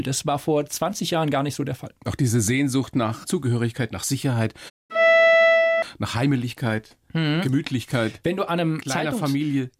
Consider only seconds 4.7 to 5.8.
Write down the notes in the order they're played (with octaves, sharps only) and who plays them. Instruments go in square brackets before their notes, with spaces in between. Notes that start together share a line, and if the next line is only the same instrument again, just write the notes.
[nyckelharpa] E5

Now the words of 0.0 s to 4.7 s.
Das war vor 20 Jahren gar nicht so der Fall. Auch diese Sehnsucht nach Zugehörigkeit, nach Sicherheit,